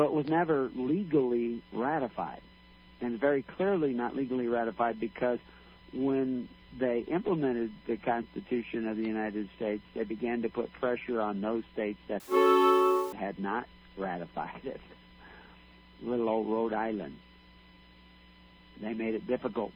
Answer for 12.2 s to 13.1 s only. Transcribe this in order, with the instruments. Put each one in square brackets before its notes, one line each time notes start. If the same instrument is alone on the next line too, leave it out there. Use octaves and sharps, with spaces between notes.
[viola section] C#4 A4 [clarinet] F#4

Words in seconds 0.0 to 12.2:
it was never legally ratified. And very clearly not legally ratified because when they implemented the Constitution of the United States, they began to put pressure on those states that